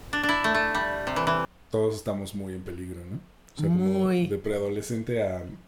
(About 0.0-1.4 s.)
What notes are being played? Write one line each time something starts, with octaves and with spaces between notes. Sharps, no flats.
D4
D4
E4
A3
A3
G3
C3
E3
E3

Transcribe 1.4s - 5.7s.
todos estamos muy en peligro, ¿no? O sea, como Muy. de preadolescente a